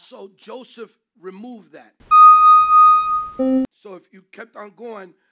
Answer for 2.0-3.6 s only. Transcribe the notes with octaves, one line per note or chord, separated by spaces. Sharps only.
D#6
C4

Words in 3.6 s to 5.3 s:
So if you kept on going,